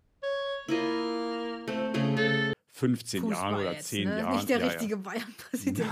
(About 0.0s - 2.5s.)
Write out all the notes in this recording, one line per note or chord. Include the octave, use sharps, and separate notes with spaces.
C#5
A#3 E4 F4 D#5
A3 C4
C#3 A3 G#4
C#3 A4